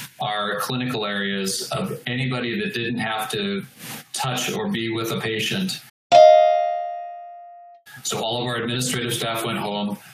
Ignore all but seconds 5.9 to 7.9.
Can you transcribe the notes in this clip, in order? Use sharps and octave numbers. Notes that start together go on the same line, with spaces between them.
D#5 F5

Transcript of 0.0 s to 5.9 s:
our clinical areas of anybody that didn't have to touch or be with a patient.